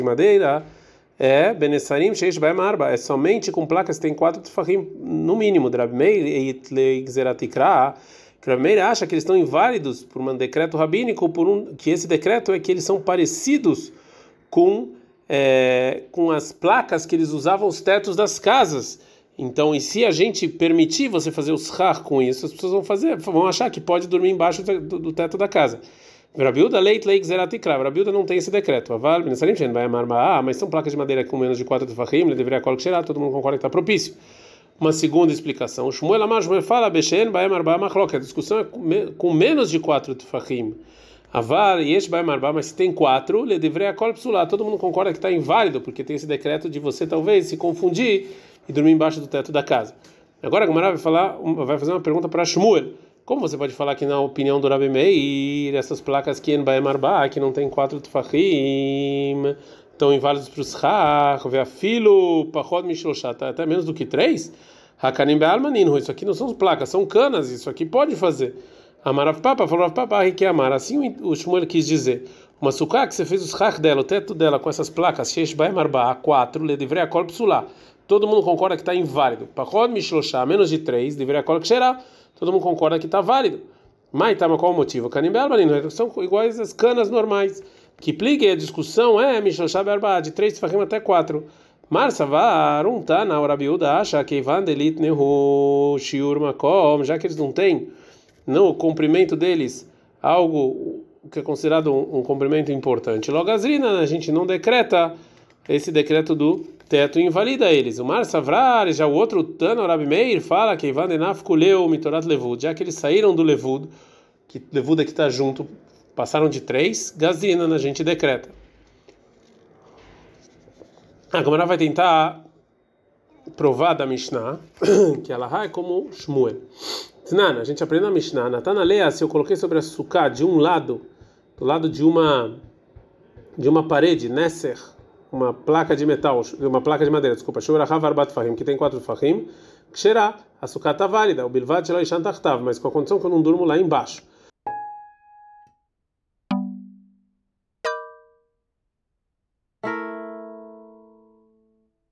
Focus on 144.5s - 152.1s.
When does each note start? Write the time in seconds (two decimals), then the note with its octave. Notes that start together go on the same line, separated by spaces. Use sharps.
144.67 G#5
146.51 G3 B3
147.85 A#4 D#5 B5 D6 G6
149.83 A3 E4 A#4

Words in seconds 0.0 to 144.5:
madeira, é Benessarim Sheish Baem Arba, é somente com placas que tem quatro tefahim, no mínimo, Drab Meir e Leigzeratikra, acha que eles estão inválidos por um decreto rabínico, por um, que esse decreto é que eles são parecidos com, é, com as placas que eles usavam os tetos das casas. Então, e se a gente permitir você fazer o schar com isso, as pessoas vão fazer, vão achar que pode dormir embaixo do, do teto da casa. Rabiuda leit leik zeratikra. Rabiuda não tem esse decreto. Aval, benesarim shen vai amar ah, mas são placas de madeira com menos de 4 tefahim, ele deveria colocar cheirar, todo mundo concorda que está propício. Uma segunda explicação. Shmuel amar, Shmuel fala, beshen vai amar ba machlok. A discussão é com menos de 4 tefahim. Avar, yesh vai amar mas se tem 4, ele deveria colocar Todo mundo concorda que está inválido, porque tem esse decreto de você talvez se confundir e dormir embaixo do teto da casa. Agora a Gamara vai falar, vai fazer uma pergunta para Shmuel. Como você pode falar que na opinião do Rabi Meir, essas placas que Baemarba, que não tem quatro tfachim, estão inválidos para os Chach, vê a filo, pachod mishloshat, até menos do que três? Hakanim Bealmanin, isso aqui não são placas, são canas, isso aqui pode fazer. Amarav Papa falou Papa que amar. Assim o Shmuel quis dizer. Uma suká que você fez os chach dela, o teto dela com essas placas, Baemarba, a quatro, le deveria a psulá todo mundo concorda que está inválido. Pachod Mishloshá, menos de três, deveria colocar cheirar, todo mundo concorda que está válido. Mas tá, mas qual o motivo? Canibel, são iguais às canas normais. Que pligue a discussão é Mishloshá Berba, de três fachim até quatro. Marsa um tá na hora biúda acha que vandelit nehu shiur makom, já que eles não têm no comprimento deles algo que é considerado um, um comprimento importante. Logo, a gente não decreta esse decreto do teto invalida eles. O Mar Savrar, já o outro Tano Rabi Meir fala que Ivan Denaf kuleu mitorat levud, já que eles saíram do levud, que levud é que está junto, passaram de três, gazina a gente decreta. A Gamara vai tentar provar da Mishnah que ela é como Shmuel. Tnana, a gente aprende na Mishnah, Natana Lea, se eu coloquei sobre a suká de um lado, do lado de uma de uma parede, Nesser, uma placa de metal, uma placa de madeira, desculpa, que tem quatro fahim, Ksherá, a sucata está válida, o bilvat mas com a condição que eu não durmo lá embaixo.